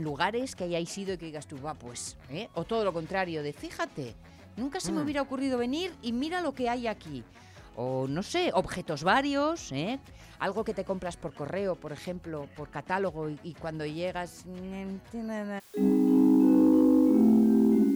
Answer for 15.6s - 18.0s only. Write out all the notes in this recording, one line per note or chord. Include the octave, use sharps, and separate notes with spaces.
G3 C4 D#4 G#4
G3 C4 D#4 G#4
C4 D#4 F#4 B4
C4 D#4 F#4 B4
A3 C4 E4 G4
A3 C4 E4 G4
G#3 C#4 F#4